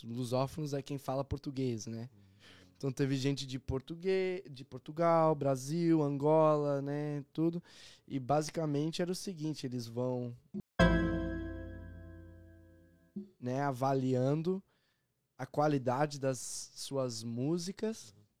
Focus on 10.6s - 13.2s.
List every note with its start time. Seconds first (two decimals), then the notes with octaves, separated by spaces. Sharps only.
10.79 A1 F2 E4 C5 G6 G#6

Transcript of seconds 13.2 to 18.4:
né, avaliando a qualidade das suas músicas.